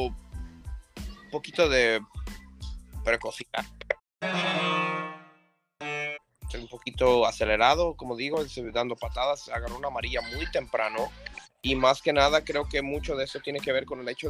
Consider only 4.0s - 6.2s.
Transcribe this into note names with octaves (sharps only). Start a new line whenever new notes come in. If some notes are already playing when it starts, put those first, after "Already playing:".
F#3 G#3
F3 G3
E3 F#3
D#3 F3
D3